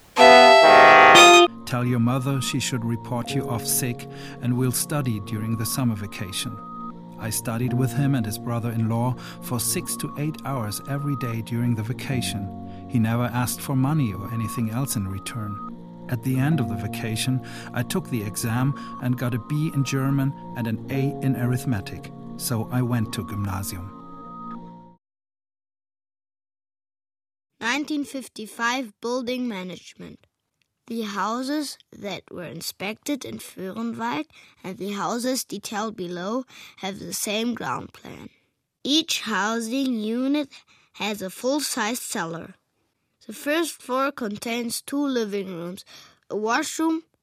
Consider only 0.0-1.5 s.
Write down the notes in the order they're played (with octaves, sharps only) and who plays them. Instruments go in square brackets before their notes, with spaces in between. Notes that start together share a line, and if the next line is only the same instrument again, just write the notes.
[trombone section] B3 [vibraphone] G4 F5 A5 [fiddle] E5
[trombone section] G#2 B2 D#3
[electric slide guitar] F4 [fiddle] D#6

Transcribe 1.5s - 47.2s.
Tell your mother she should report you off sick, and we'll study during the summer vacation. I studied with him and his brother in law for six to eight hours every day during the vacation. He never asked for money or anything else in return. At the end of the vacation, I took the exam and got a B in German and an A in arithmetic, so I went to gymnasium. 1955 Building Management the houses that were inspected in Föhrenwald and the houses detailed below have the same ground plan. Each housing unit has a full-sized cellar. The first floor contains two living rooms, a washroom,